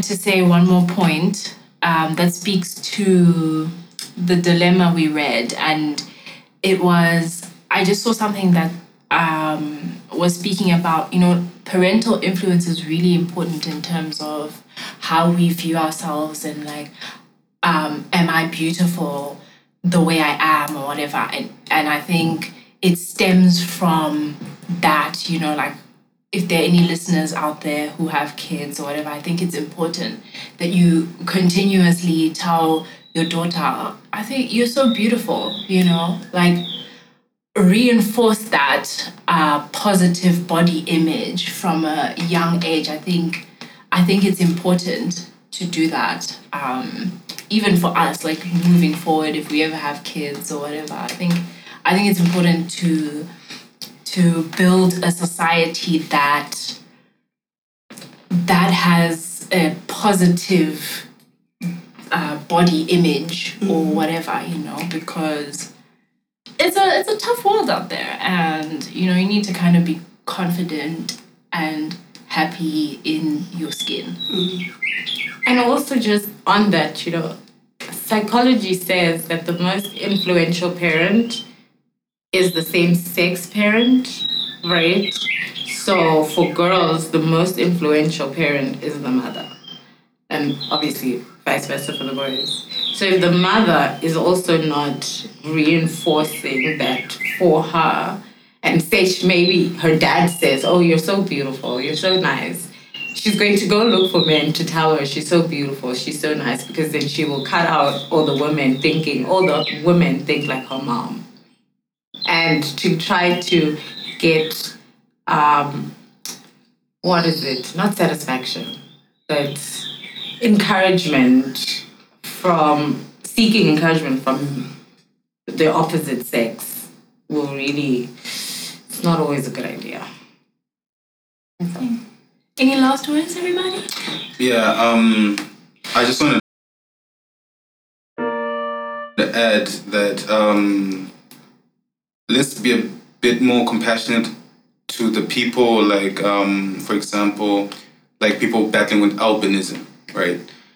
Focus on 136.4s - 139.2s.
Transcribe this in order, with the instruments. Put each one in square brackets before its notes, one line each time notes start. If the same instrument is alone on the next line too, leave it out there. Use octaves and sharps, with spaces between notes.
[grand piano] A#3 [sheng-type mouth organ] D5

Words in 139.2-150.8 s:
to add that um, let's be a bit more compassionate to the people, like, um, for example, like people battling with albinism, right?